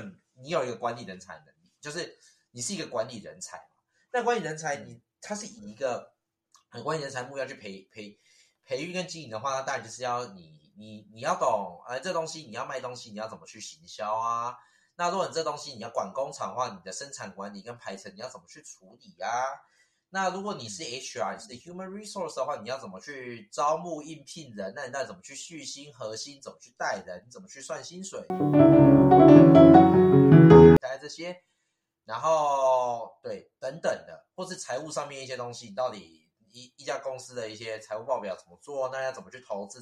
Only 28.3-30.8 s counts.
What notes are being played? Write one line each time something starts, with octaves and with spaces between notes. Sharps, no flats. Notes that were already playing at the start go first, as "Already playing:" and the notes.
Already playing: F#3 F#4
D3
D4
C#2 E4
D4
C#2
C#4
F#3
F#4
D3 E4
D4
E3 C#4
F#2 E4
F#3 F#4
F#3
C#3
E3
E2 G#4